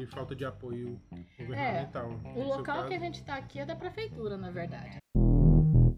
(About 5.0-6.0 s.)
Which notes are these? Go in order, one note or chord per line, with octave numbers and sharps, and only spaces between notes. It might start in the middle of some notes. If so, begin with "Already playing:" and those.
E1
D#3
E1 B2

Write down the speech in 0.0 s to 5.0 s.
De falta de apoio governamental. O No seu local caso, que a gente está aqui é da prefeitura, na verdade,